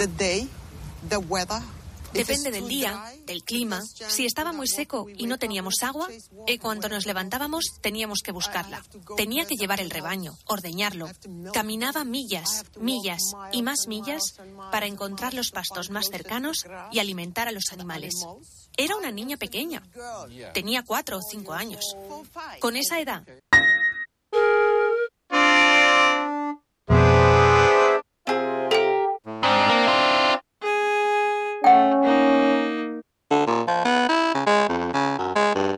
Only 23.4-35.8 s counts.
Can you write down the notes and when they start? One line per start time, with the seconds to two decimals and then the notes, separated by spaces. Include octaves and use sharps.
23.53 A#6
24.34 G#4 A#4
25.33 C4 D4 F4 D5
26.90 F2 B2 B3 D4 G#4 C5 E5
28.27 C3 C4 F4 G#4
28.71 G4 A4 A#4 G5
29.26 A2
29.43 G#2 C4 D4
29.70 A#3
29.87 E4 F4
30.62 G#4 G#5
31.64 A3 C#4 F#5 G5
32.03 A#3 D#4
33.31 D3
33.47 A#2
33.68 F3
33.85 B3
34.09 E4
34.34 C#3
34.46 G#3
34.69 F2
34.94 C#3
35.18 F#2
35.36 G#3
35.55 G2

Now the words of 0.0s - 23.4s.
Depende del día, del clima. Si estaba muy seco y no teníamos agua, y cuando nos levantábamos teníamos que buscarla. Tenía que llevar el rebaño, ordeñarlo. Caminaba millas, millas y más millas para encontrar los pastos más cercanos y alimentar a los animales. Era una niña pequeña. Tenía cuatro o cinco años. Con esa edad